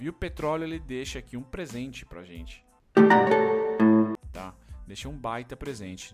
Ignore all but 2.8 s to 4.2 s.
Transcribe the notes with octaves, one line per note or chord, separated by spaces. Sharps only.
D#2 G3 A3 G4
G2 B2 G4 D5 F#5 A#5
A4 C#5
A2